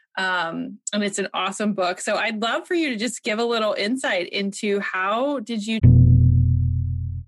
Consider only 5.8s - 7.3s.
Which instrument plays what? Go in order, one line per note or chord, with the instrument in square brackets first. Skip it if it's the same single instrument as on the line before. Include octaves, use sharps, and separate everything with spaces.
[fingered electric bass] F1 B2